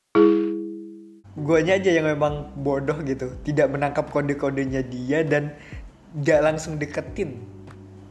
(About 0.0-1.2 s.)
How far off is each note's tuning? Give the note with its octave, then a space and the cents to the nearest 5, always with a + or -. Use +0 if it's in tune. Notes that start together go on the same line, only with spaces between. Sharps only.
G3 +45 E4 +0 G#4 +0